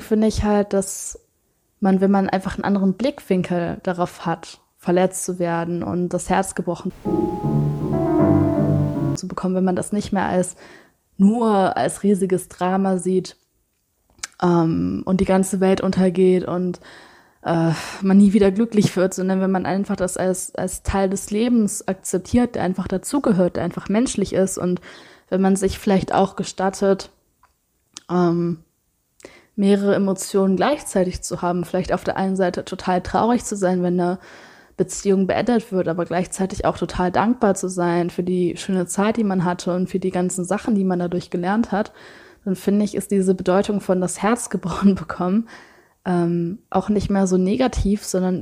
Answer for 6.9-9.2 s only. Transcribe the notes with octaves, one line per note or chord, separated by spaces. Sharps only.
B1 A2 F3 F#4 G#4
D2 D3 F#3
D2 D3 F#3
E4 F#4
D#4 F4
G1 G2 D3 G3 D4 E4
G1 G2 D3 G3 D4
C#3 E3